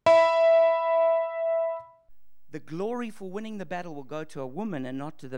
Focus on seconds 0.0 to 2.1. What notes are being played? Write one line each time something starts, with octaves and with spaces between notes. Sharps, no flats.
E5 B5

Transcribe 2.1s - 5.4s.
the glory for winning the battle will go to a woman and not to the